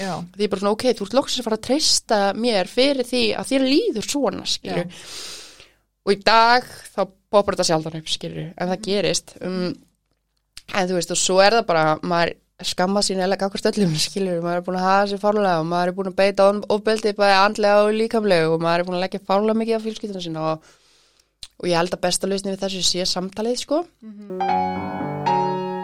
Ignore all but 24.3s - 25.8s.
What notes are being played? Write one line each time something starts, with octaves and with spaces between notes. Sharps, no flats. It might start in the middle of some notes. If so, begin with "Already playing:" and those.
Already playing: F#3
G5
F#2 F#5 G#5
G1
D3
F#3 G#5 A#5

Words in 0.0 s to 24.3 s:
Já, því ég bara svona ok, þú ert loksins að fara að treysta mér fyrir því að þér líður svona skilur og í dag þá poppar þetta sjaldan upp skilur en það gerist. Um, en þú veist og svo er það bara maður skamma sín eða gagvart öllum skilur maður er búin að hafa sér fárlega og maður er búin að beita ofbeldi bæði andlega og líkamlega og maður er búin að leggja fárlega mikið á fjölskylduna sína og, og ég held að besta lausni við þessu sé samtalið sko.